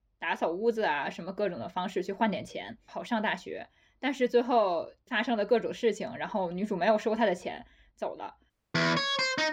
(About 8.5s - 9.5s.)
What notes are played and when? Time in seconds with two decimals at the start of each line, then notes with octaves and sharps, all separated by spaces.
8.75 E2
8.97 C#5
9.19 C5
9.38 D#4